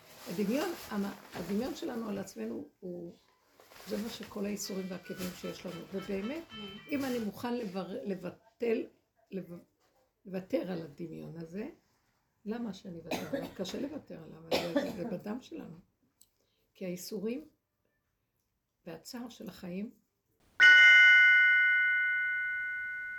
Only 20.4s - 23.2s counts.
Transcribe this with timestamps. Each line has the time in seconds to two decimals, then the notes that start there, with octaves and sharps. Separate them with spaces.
20.60 F#6 A#6 C7 F#7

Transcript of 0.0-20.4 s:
הדמיון, הדמיון שלנו על עצמנו הוא, זה מה שכל האיסורים והכאבים שיש לנו. ובאמת, אם אני מוכן לבר, לבטל, לוותר על הדמיון הזה, למה שאני אוותר עליו? קשה לוותר עליו, זה, זה בדם שלנו. כי האיסורים והצער של החיים